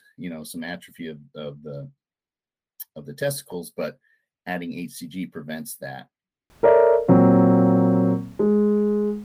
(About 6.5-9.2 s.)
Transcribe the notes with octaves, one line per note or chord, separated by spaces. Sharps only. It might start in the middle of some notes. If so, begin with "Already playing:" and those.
A4 A#4 C#5 D5 E5
A#2 F#3 A#3 C4
G#3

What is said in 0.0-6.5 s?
you know some atrophy of, of the of the testicles but adding hcg prevents that